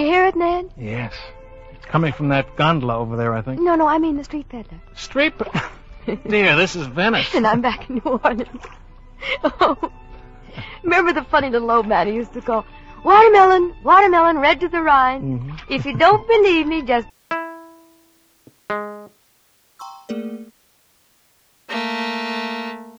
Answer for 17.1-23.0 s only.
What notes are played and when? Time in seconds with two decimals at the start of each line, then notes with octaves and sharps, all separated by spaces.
17.31 E4
18.70 G#3
19.79 G5 A#5 C6 C#6 E6
20.09 A3 A#3 G#4 A#4 D5
21.70 A3 A#3